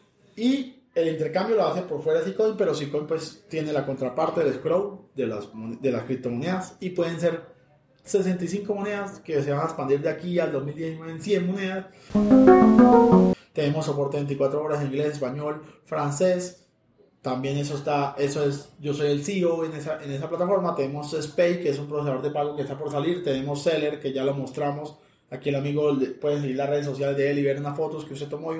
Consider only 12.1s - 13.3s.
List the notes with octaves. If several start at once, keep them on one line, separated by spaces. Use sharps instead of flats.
G#3
C4
F#4
A3
B3
A#4
F#3